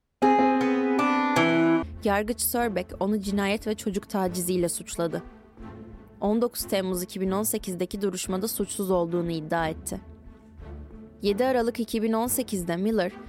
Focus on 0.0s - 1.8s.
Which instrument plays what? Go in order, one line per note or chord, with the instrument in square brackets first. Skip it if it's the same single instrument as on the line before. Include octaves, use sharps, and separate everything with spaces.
[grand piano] C4 [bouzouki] G#4
[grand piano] C4
[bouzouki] B3
D4
E3